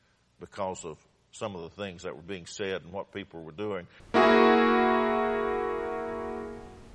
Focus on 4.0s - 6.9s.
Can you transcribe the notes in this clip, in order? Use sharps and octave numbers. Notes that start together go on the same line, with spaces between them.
A#3 E4 F#4 G#4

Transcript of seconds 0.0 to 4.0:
because of some of the things that were being said and what people were doing.